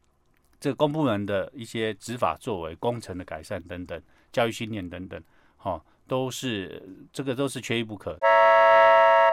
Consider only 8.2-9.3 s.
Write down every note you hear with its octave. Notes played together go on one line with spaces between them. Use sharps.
C#5 E5 A#5